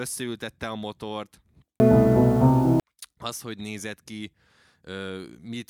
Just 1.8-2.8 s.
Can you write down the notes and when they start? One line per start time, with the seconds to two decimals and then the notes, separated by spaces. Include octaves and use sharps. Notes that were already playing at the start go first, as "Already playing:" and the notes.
Already playing: B2 A3
1.91 C2
2.16 B2
2.41 C3
2.65 E3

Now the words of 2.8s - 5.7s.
az, hogy nézett ki, mit,